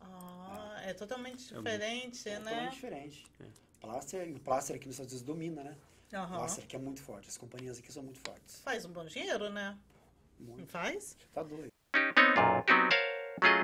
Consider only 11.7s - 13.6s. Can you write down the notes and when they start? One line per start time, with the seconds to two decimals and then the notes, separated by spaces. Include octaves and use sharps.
11.94 C#4 D#4 G4
12.17 B3 C4 D#4 C#5
12.36 B1 F#2 A#2 F4
12.68 F#3 B3 C4 D#4 F#4 G4
12.91 A#4 C5 C#5 F5 F#5 A5
13.42 F#3 A3 C#4 F4 G#4 D#5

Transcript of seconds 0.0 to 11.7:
Ah, é totalmente diferente, É né? totalmente diferente. Plástico, e o plástico aqui nos Estados Unidos domina, né? Aham. Plástico aqui é muito forte, as companhias aqui são muito fortes. Faz um bom dinheiro, né? Não Muito. faz? Tá doido.